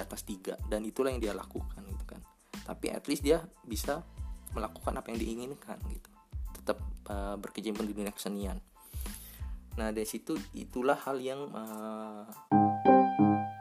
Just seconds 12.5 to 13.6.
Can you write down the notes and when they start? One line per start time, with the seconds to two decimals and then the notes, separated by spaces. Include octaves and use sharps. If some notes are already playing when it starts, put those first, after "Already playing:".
12.51 G#2 G5
12.85 G3 C4 G5
13.19 G#2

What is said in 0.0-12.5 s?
atas tiga. Dan itulah yang dia lakukan gitu kan. Tapi at least dia bisa melakukan apa yang diinginkan gitu. Tetap uh, berkecimpung di dunia kesenian. Nah dari situ itulah hal yang uh,